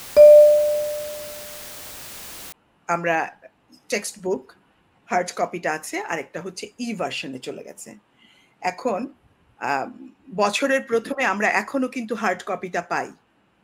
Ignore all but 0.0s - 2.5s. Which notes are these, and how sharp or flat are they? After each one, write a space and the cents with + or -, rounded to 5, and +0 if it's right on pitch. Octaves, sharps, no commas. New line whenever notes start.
D5 +25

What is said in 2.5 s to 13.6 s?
আমরা টেক্সট বুক হার্ড কপিটা আছে আর একটা হচ্ছে ই ভার্সনে চলে গেছে। এখন বছরের প্রথমে আমরা এখনও কিন্তু হার্ড কপিটা পাই।